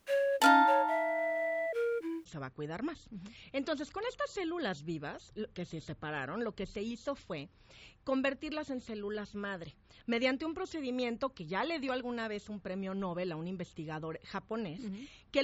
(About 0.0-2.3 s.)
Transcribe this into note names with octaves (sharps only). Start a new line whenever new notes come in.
C#5
C#4 D#4 F5 A5
C#5
E5
A#4
E4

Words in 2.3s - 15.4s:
se va a cuidar más. Entonces, con estas células vivas que se separaron, lo que se hizo fue convertirlas en células madre, mediante un procedimiento que ya le dio alguna vez un premio Nobel a un investigador japonés, que